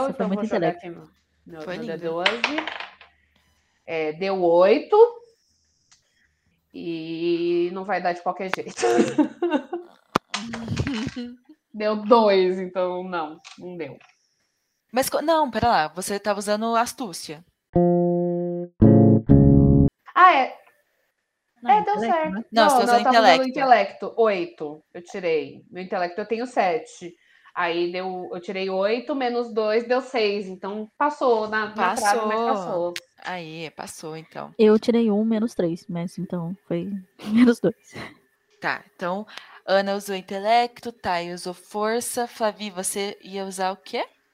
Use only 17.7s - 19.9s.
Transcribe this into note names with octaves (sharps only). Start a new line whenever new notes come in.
F3
A2 C#3 F3
D#1 C#2 C#3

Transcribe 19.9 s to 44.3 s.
Ah, é. Não, é, deu intelecto, certo. né? Não, você tá eu usando tava usando intelecto. intelecto. Oito. Eu tirei. No intelecto eu tenho sete. Aí deu, eu tirei oito, menos dois, deu seis. Então passou na, na trave, mas Passou. passou. Aí, passou então. Eu tirei um menos três, mas então foi menos dois. Tá, então Ana usou intelecto, Thay usou força, Flavi, você ia usar o quê?